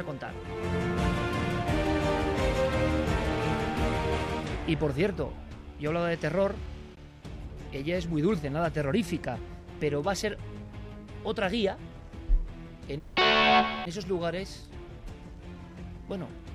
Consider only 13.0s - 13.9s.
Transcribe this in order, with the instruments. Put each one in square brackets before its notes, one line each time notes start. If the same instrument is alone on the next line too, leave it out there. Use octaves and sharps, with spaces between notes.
[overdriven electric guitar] A3 F#4